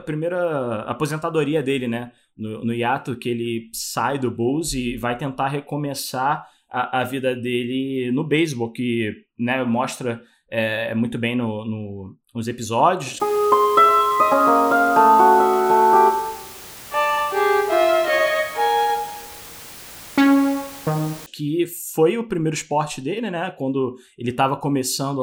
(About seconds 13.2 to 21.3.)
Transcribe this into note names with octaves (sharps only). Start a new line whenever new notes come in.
G#4
C6
E5
D#5
C#4
A#3
F5
A3
F#4
E5
A3
G4
D5 A5
G4 G#4
F4 E5
C#5 D#5
A#4 G#5
C#4
D#3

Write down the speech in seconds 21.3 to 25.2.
que foi o primeiro esporte dele, né? Quando ele estava começando